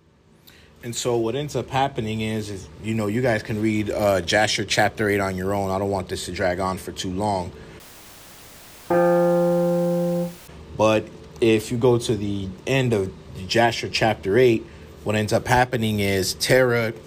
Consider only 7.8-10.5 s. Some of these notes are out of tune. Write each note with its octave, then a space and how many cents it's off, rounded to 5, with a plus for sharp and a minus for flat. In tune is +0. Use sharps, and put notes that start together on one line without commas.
F3 -10 G5 +15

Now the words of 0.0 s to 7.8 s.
And so what ends up happening is, is you know, you guys can read uh, Jasher chapter 8 on your own. I don't want this to drag on for too long.